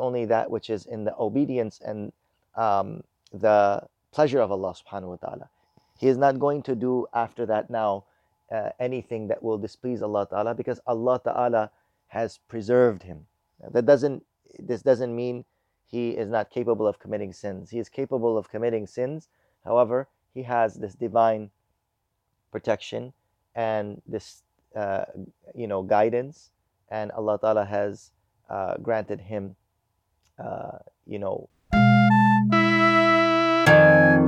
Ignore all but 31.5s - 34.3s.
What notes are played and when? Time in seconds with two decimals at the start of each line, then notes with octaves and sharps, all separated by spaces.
31.73 B2 G#3 F5
32.10 A5
32.52 E4 E5
33.66 F2 D#3 G#5